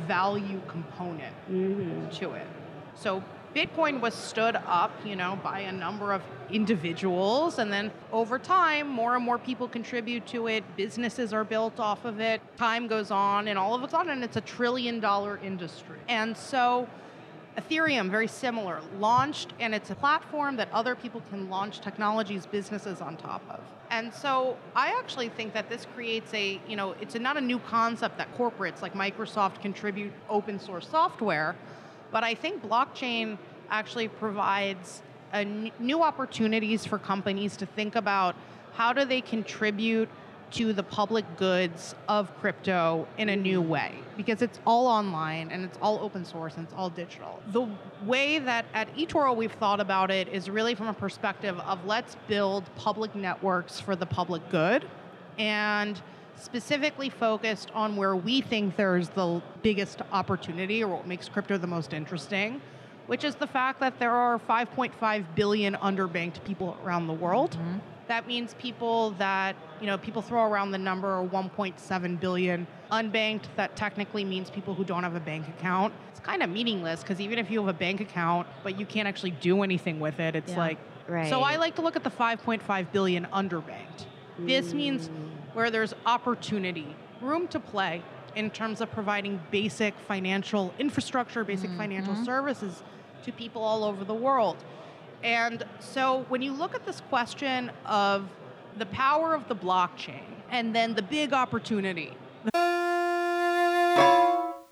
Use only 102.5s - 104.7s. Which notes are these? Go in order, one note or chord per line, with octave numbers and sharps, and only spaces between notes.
F4
E4 C#5 F5